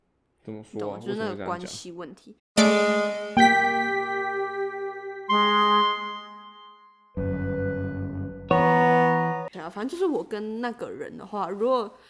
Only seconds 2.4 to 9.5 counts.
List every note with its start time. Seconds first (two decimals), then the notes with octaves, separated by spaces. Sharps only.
2.57 G#3 A3 D5 D7
3.37 A#3 G4 G5 B6
5.29 G#3 C6
7.17 G1 F#2 B4
8.51 E3 B3 C#5 A#5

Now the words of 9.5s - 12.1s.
对啊，反正就是我跟那个人的话，如果